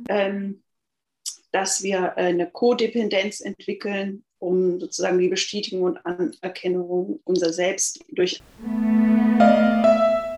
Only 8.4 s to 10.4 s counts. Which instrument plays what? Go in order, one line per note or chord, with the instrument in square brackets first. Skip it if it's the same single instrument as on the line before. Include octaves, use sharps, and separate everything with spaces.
[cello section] A3 B3
[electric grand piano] D5 D#5 F5
E5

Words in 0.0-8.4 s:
Ähm, dass wir äh, eine Kodependenz entwickeln, um sozusagen die Bestätigung und Anerkennung unser Selbst durch